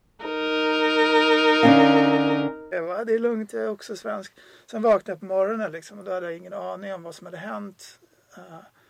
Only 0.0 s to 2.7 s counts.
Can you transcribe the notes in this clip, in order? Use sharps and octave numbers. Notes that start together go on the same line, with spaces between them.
D#4 A#4
D3 C#4 F5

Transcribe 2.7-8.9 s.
Jag bara, det är lugnt, jag är också svensk. Sen vaknade jag på morgonen liksom och då hade jag ingen aning om vad som hade hänt. Eh,